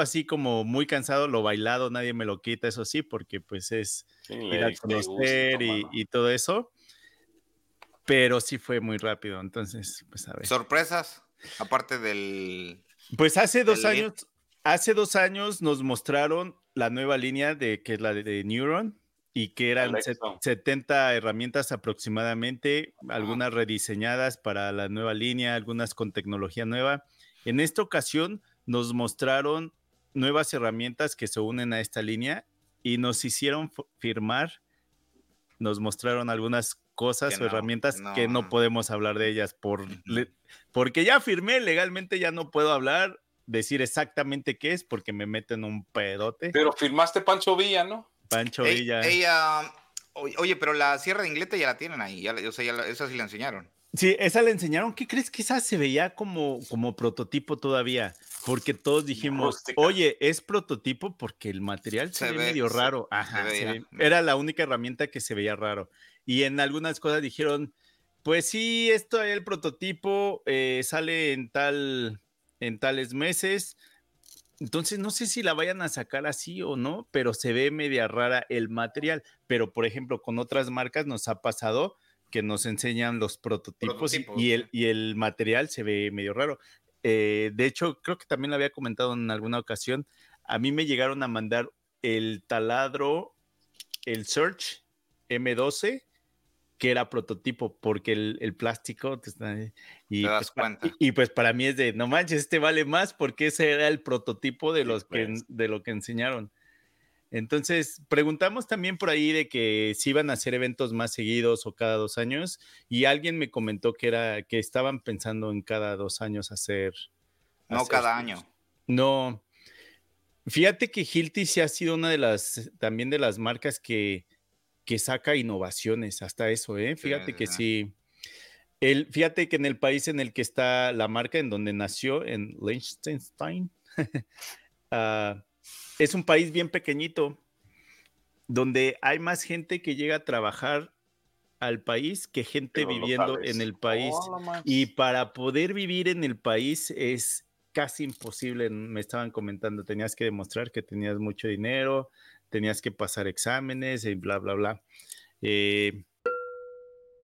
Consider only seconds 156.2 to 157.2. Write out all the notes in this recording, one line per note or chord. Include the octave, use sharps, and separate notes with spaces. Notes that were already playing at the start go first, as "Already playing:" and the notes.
B4